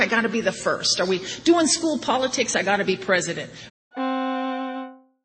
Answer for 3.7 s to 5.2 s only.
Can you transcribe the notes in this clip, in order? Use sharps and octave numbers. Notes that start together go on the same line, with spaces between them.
C4 F#5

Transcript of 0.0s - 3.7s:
I gotta be the first. Are we doing school politics? I gotta be president.